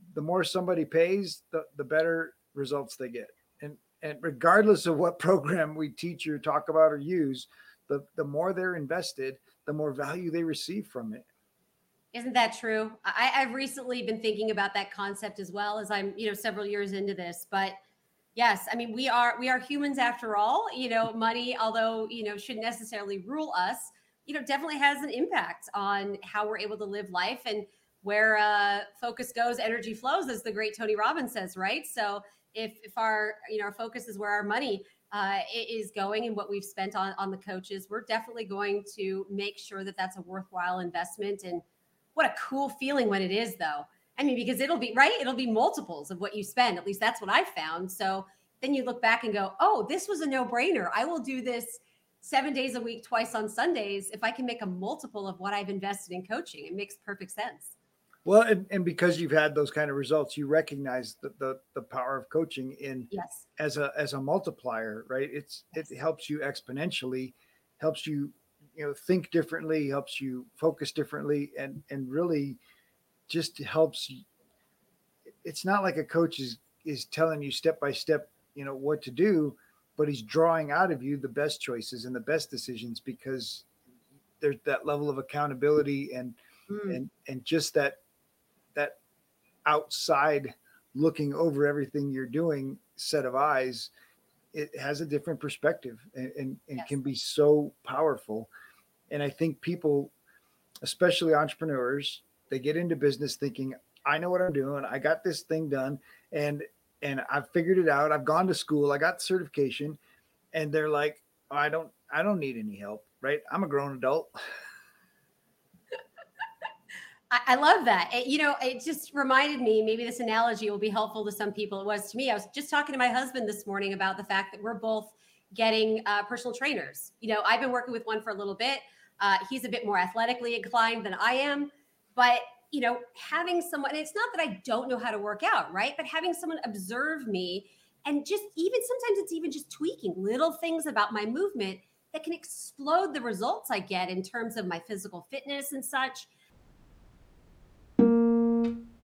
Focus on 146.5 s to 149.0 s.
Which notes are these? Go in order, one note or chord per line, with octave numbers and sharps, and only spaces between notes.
A#3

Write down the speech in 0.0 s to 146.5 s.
the more somebody pays, the the better results they get. And and regardless of what program we teach or talk about or use, the the more they're invested, the more value they receive from it. Isn't that true? I, have recently been thinking about that concept as well as I'm, you know, several years into this. But yes, I mean, we are we are humans after all. You know, money, although you know, shouldn't necessarily rule us. You know, definitely has an impact on how we're able to live life and where uh, focus goes, energy flows, as the great Tony Robbins says, right? So if if our you know our focus is where our money uh, is going and what we've spent on on the coaches, we're definitely going to make sure that that's a worthwhile investment and what a cool feeling when it is, though. I mean, because it'll be right, it'll be multiples of what you spend. At least that's what I've found. So then you look back and go, oh, this was a no brainer. I will do this seven days a week, twice on Sundays. If I can make a multiple of what I've invested in coaching, it makes perfect sense. Well, and, and because you've had those kind of results, you recognize the, the, the power of coaching in yes as a as a multiplier, right? It's it helps you exponentially, helps you you know think differently helps you focus differently and and really just helps it's not like a coach is is telling you step by step you know what to do but he's drawing out of you the best choices and the best decisions because there's that level of accountability and mm. and and just that that outside looking over everything you're doing set of eyes it has a different perspective and, and, and yes. can be so powerful. And I think people, especially entrepreneurs, they get into business thinking, I know what I'm doing. I got this thing done and and I've figured it out. I've gone to school, I got certification, and they're like, oh, I don't I don't need any help, right? I'm a grown adult. I, love that. It, you know, it just reminded me, maybe this analogy will be helpful to some people. It was to me. I was just talking to my husband this morning about the fact that we're both getting uh, personal trainers. You know, I've been working with one for a little bit. Uh, he's a bit more athletically inclined than I am, but you know, having someone, it's not that I don't know how to work out, right? But having someone observe me and just even sometimes it's even just tweaking little things about my movement that can explode the results I get in terms of my physical fitness and such.